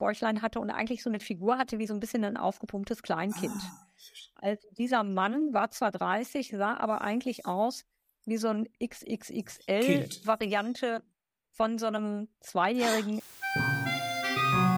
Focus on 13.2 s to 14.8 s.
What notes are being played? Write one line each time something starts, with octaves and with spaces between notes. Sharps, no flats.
G5
A#2 C#3
C4 F5
G4
C3 D#6
C2 A#2 F#3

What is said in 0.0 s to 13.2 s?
Bäuchlein hatte und eigentlich so eine Figur hatte wie so ein bisschen ein aufgepumptes Kleinkind. Ah. Also dieser Mann war zwar 30, sah aber eigentlich aus wie so ein XXXL-Variante von so einem Zweijährigen